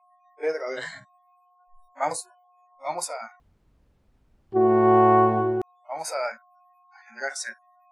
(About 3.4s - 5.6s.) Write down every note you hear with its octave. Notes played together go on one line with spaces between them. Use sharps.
A2 F#4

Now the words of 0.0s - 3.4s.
Pedro, a ver. Vamos, vamos a,